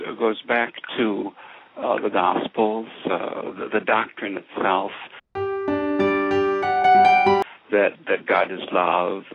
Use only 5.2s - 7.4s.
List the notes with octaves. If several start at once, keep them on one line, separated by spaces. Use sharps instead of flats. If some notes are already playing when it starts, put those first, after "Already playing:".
G4
D4
G3 D5
G4
G4 F#5
F#5
G3
G5
G3 B5